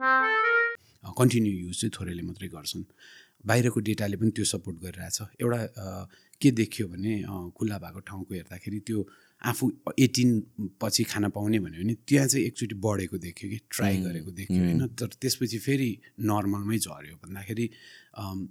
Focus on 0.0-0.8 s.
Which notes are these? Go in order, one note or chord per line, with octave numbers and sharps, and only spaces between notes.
C4
A4
A#4